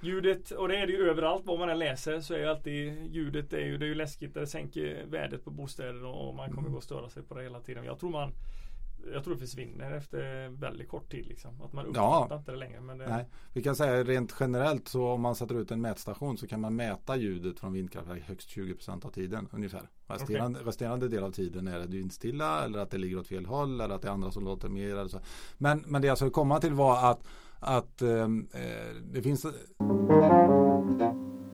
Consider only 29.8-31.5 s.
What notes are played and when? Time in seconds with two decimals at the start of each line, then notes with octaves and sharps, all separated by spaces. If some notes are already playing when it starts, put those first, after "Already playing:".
Already playing: G#2 C#4
29.90 G3
30.09 G2 D#3
30.21 D#3
30.29 F3 C#4
30.48 G2 C#3
30.68 G3
30.87 C4
31.00 A#2